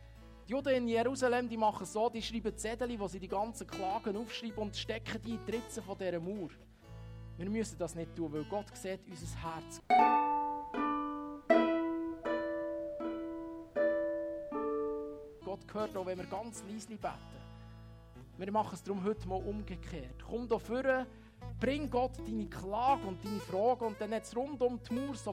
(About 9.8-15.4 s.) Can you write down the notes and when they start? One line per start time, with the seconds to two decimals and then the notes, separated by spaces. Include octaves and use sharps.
9.90 F#5
9.98 D4 B4 A5
10.74 D4 B4
11.50 E4 B4 E5
12.25 E4 B4 D5
13.00 E4 B4
13.76 E4 B4 D5
14.52 D4 A4